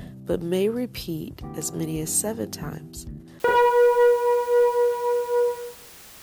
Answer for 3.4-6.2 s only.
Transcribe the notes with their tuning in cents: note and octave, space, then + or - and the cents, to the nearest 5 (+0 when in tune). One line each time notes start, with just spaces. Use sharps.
B4 -45